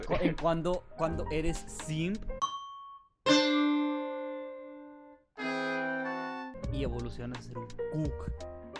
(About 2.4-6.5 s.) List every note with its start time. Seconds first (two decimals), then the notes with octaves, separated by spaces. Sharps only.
2.42 C#6
3.26 D4 C5
5.38 E3 C4 G#4 G5
6.04 F#4 A5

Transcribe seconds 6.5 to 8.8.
y evolucionas a ser un cook.